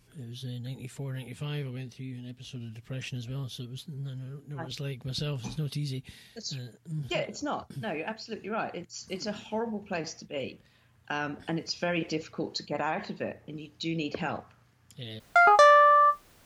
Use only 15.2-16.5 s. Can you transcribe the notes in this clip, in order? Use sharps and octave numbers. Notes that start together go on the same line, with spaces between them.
F5
G#4
D5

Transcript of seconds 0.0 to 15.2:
it was uh, 94, 95. I went through an episode of depression as well, so it was no, no, no it's like myself. It's not easy. Uh, yeah, it's not. No, you're absolutely right. It's it's a horrible place to be, um, and it's very difficult to get out of it, and you do need help. Yeah,